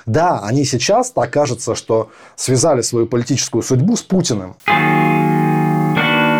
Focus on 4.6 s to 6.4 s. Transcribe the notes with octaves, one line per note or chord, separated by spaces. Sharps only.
D#3 F#3 A#3 F4 G#4
D#3 A#3 D4 F#4 B4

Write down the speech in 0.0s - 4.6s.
Да, они сейчас так кажется, что связали свою политическую судьбу с Путиным.